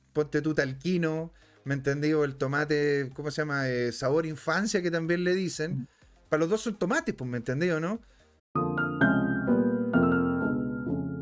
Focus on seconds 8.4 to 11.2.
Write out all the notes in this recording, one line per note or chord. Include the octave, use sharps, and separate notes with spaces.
F2 D3 F3 A#3 D4 D#6
F6
C#2 C3 F3 G#3 C#4 G6
A#2 G3 B3
F2 C3 F3 A#3 F6
E6
F6
C#2 B2 G#3 B3 D4
F2 C#3 F3 A3 C#4